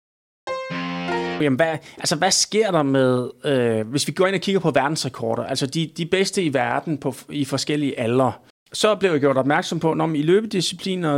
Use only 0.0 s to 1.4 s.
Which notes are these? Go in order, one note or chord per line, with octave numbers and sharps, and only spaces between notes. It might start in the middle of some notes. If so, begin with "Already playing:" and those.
C5
F2
F4 A#4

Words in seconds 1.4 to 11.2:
jamen, hvad, altså, hvad sker der med, øh, hvis vi går ind og kigger på verdensrekorder, altså de, de bedste i verden på, i forskellige aldre, så blev jeg gjort opmærksom på, når i løbediscipliner,